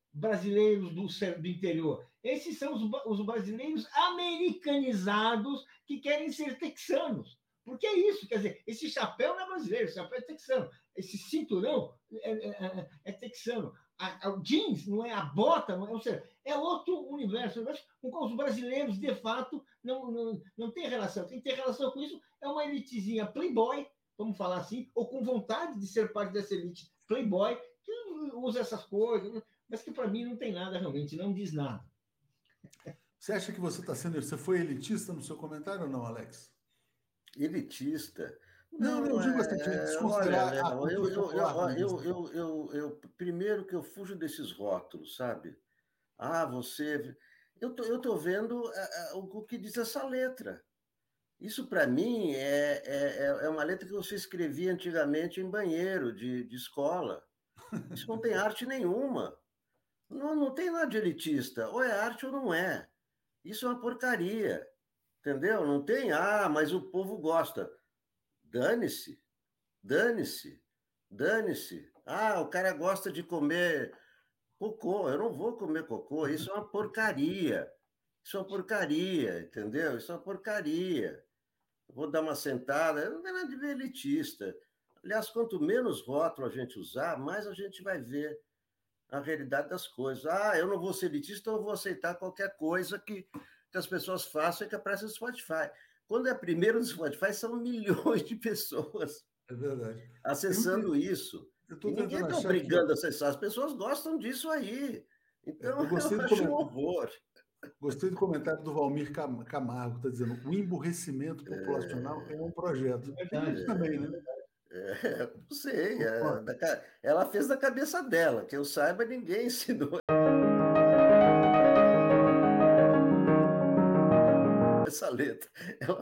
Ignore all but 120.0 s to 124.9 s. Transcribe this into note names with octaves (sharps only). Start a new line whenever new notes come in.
D#3 D#5
C#4
G#3
D#3
D#3 D#5
C#4
D#5
G#3 D#5
D#3 F#5
D#3 F#5
D#5
C#4 C#5
G#3 D#5
D#3
D#3 C#5
C#4 C#5
G#3 F#5
D#3 D#5
D#3 C#5
C#4
F#3
D#3
D#3
C#4
F#3
D#3
A#2 D#5
C#4
G#3
A#2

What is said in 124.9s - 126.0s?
essa letra. Ela